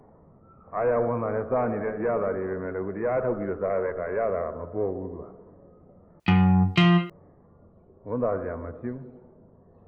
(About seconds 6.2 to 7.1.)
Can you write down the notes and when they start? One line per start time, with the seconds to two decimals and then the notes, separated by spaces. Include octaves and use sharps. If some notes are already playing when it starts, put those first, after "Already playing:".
6.28 F#2
6.77 F3